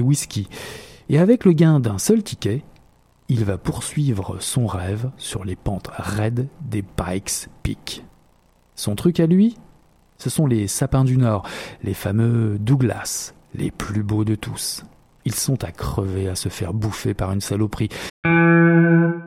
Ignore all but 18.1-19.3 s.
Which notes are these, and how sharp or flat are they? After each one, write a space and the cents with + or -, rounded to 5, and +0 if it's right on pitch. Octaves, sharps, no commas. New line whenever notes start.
E3 +30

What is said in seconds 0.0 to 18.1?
whisky et avec le gain d'un seul ticket, il va poursuivre son rêve sur les pentes raides des Pikes Peak. Son truc à lui, ce sont les sapins du Nord, les fameux Douglas, les plus beaux de tous. Ils sont à crever, à se faire bouffer par une saloperie,